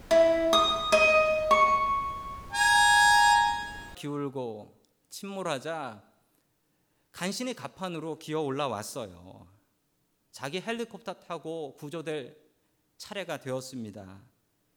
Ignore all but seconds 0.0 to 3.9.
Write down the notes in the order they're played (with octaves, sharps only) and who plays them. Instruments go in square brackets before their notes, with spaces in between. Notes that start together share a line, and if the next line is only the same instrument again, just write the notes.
[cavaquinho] E4
D#6
D#5
C#6
[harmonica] G#5 A#5